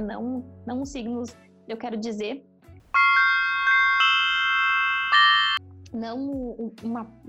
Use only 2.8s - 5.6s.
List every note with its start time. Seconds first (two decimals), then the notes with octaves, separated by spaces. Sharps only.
2.94 C#6 F6 C7
3.16 G6
3.67 G6 C7
4.00 E6 E7 F#7 G7
5.12 D6 A6 A#6 G7